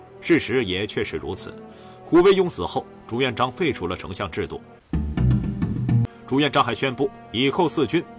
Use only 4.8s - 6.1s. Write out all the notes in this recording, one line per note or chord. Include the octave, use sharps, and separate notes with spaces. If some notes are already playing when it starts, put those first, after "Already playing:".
D2
B1
G3
G3
D1
B2
A#2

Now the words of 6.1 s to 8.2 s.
朱元璋还宣布，以后四军